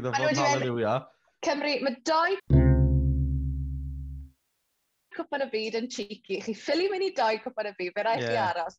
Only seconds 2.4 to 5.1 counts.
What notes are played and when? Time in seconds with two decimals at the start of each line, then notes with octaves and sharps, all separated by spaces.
2.50 C#2 C3